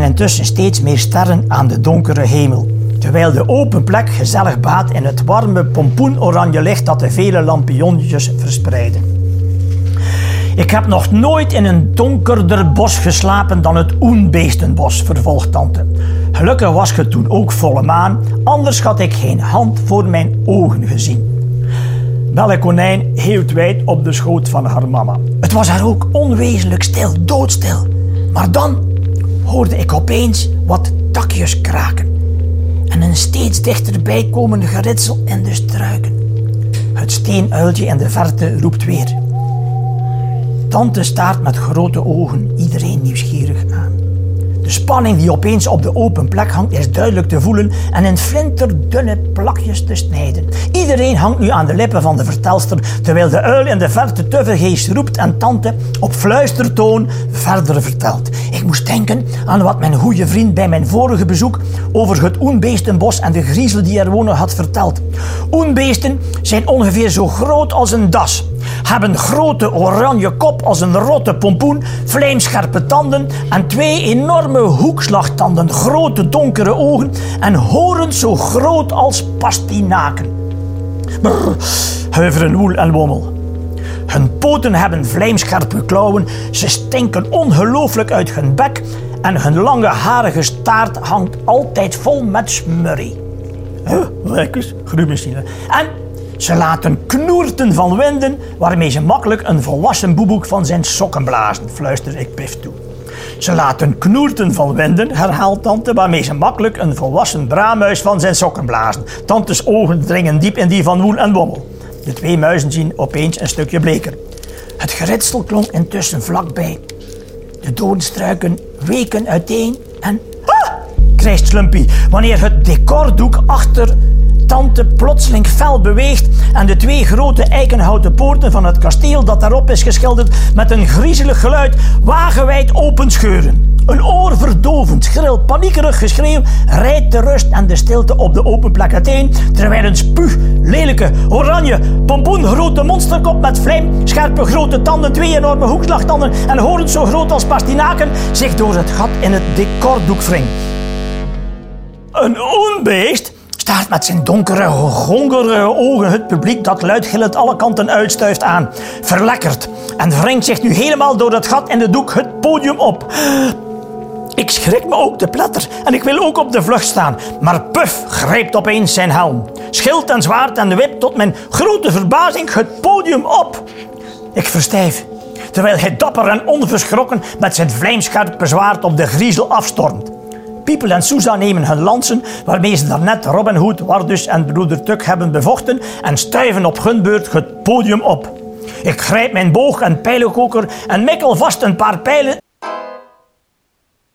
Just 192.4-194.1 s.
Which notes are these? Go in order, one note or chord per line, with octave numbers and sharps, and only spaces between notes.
G#3 B3 E4 A4 C5